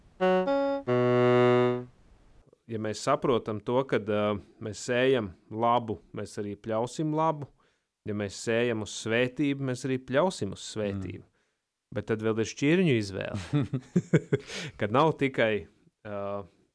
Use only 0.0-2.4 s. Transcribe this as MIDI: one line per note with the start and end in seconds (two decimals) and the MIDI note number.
0.21 0.41 54
0.47 0.76 61
0.88 1.82 47